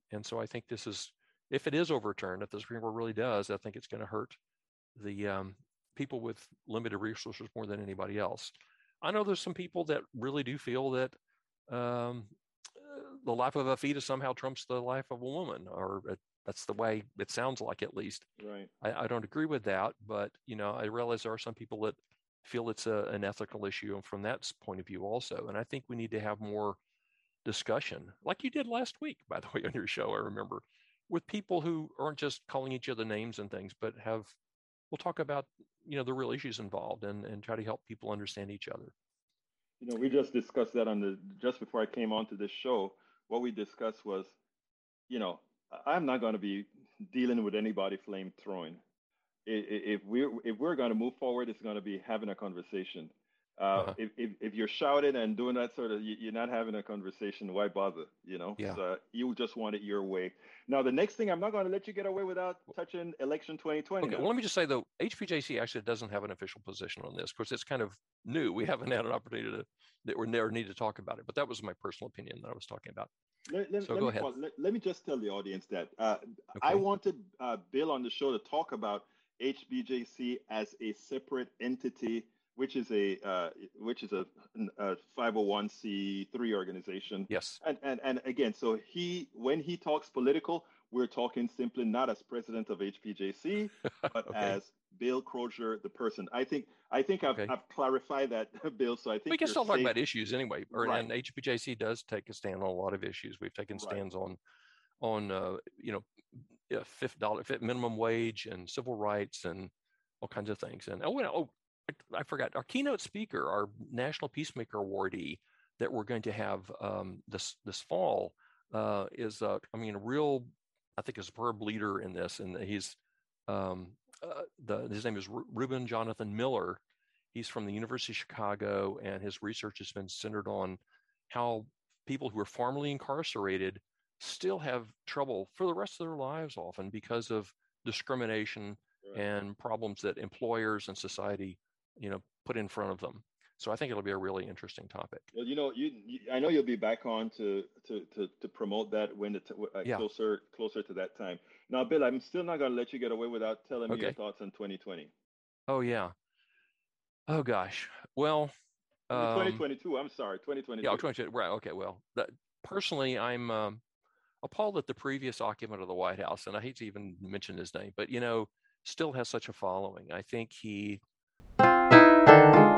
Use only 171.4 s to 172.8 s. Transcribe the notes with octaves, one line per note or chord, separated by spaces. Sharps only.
C4 F4
D#4 E4 B4 E5
D3 D#3 D4 A4
G#3 F4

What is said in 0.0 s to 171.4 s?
And so i think this is if it is overturned if the supreme court really does i think it's going to hurt the um, people with limited resources more than anybody else. I know there's some people that really do feel that um, the life of a fetus somehow trumps the life of a woman, or it, that's the way it sounds like, at least. Right. I, I, don't agree with that, but you know, I realize there are some people that feel it's a, an ethical issue, and from that point of view, also. And I think we need to have more discussion, like you did last week, by the way, on your show. I remember with people who aren't just calling each other names and things, but have we'll talk about you know the real issues involved and and try to help people understand each other. You know, we just discussed that on the just before I came on to this show. What we discussed was, you know, I'm not going to be dealing with anybody flame throwing. If we're if we're going to move forward, it's going to be having a conversation. Uh, uh-huh. if, if, if you're shouting and doing that sort of, you, are not having a conversation. Why bother? You know, yeah. so you just want it your way. Now, the next thing, I'm not going to let you get away without touching election 2020. Okay, well, let me just say though, HPJC actually doesn't have an official position on this. Of course, it's kind of new. We haven't had an opportunity to that we never need to talk about it. But that was my personal opinion that I was talking about. Let, let, so let go ahead. Pause. Let, let, me just tell the audience that uh, okay. I wanted uh, Bill on the show to talk about HPJC as a separate entity which is a uh, which is a, a 501c3 organization. Yes. And, and and again, so he when he talks political, we're talking simply not as president of HPJC, but okay. as Bill Crozier, the person. I think I think I've, okay. I've clarified that, Bill. So I think we can still safe. talk about issues anyway. Or, right. And HPJC does take a stand on a lot of issues. We've taken stands right. on on uh, you know fifth dollar fifth minimum wage and civil rights and all kinds of things. And oh, oh I, I forgot our keynote speaker, our National Peacemaker awardee that we're going to have um, this this fall uh, is uh, I mean a real I think, a superb leader in this, and he's um, uh, the his name is Reuben Jonathan Miller. He's from the University of Chicago, and his research has been centered on how people who are formerly incarcerated still have trouble for the rest of their lives, often because of discrimination right. and problems that employers and society, you know, put in front of them. So I think it'll be a really interesting topic. Well, you know, you, you I know you'll be back on to to to, to promote that when it's uh, yeah. closer closer to that time. Now, Bill, I'm still not going to let you get away without telling okay. me your thoughts on 2020. Oh yeah. Oh gosh. Well, um, 2022. I'm sorry, 2022. Yeah, 2022. Right. Okay. Well, that, personally, I'm um, appalled at the previous occupant of the White House, and I hate to even mention his name, but you know, still has such a following. I think he